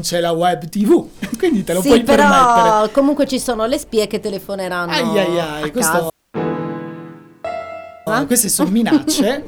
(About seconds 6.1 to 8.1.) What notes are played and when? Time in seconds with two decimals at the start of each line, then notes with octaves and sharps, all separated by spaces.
6.34 A#2 D3 E3 G#3 B3
7.44 E5 F5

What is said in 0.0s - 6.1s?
c'è la web TV, quindi te lo sì, puoi però permettere. comunque ci sono le spie che telefoneranno Ai ai ai, a questo-